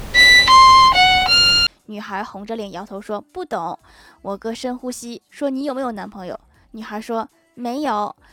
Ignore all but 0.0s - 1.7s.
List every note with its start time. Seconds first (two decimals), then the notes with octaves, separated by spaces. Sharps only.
0.16 B6
0.50 C6
0.94 F#5
1.28 F6